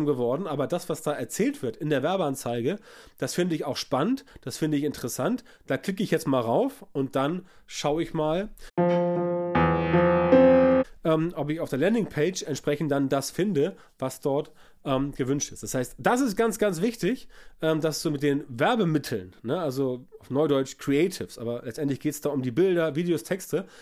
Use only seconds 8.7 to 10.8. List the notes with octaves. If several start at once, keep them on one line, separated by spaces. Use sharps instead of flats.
F3
F3
E2
F3
C4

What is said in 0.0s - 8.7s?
geworden, aber das, was da erzählt wird in der Werbeanzeige, das finde ich auch spannend, das finde ich interessant. Da klicke ich jetzt mal rauf und dann schaue ich mal,